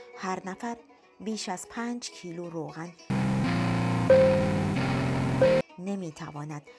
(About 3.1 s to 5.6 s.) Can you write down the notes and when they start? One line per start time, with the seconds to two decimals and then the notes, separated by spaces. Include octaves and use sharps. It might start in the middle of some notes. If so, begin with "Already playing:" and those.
Already playing: C3 D#3 G3
3.44 A#2 F3 C4
4.09 G2 D#3 G3 C5
4.76 F2 C3 G3 A#3 C#4
5.42 D#3 G3 A#3 C5